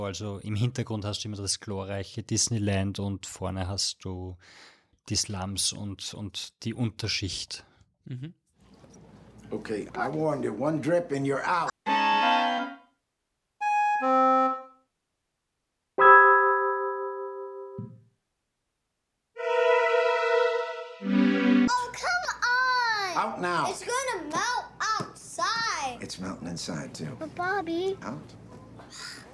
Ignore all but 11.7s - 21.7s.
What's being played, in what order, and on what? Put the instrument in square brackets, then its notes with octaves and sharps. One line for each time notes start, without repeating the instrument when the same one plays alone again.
[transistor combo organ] G#3 [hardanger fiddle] C#4 D#4 [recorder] A5
[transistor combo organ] B3 G5 [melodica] F5
[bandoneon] G#5
C4
[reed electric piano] G4 C5 B5 D#6 E6 G#6
[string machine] A#4 B4 E5
G3 B3 C#4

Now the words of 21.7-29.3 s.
Oh, come on! Out now. It's gonna melt outside. It's melting inside, too. But Bobby. Out.